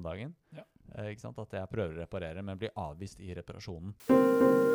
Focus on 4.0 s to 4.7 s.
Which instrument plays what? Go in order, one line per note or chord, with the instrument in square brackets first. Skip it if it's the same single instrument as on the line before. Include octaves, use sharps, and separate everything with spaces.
[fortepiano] C4 [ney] A#4
[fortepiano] C4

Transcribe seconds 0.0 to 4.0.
dagen. Ja. Eh? At jeg prøver å reparere, men blir avvist i reparasjonen.